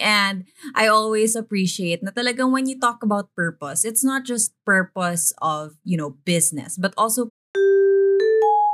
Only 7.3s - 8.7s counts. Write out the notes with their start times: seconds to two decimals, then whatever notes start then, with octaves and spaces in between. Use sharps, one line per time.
7.55 G4
8.20 A4
8.42 G#5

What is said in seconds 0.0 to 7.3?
And I always appreciate na talagang when you talk about purpose, it's not just purpose of, you know, business, but also